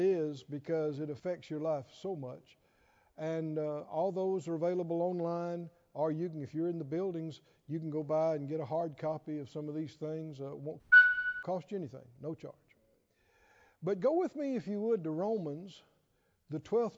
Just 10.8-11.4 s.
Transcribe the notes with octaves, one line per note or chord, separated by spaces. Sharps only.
F#6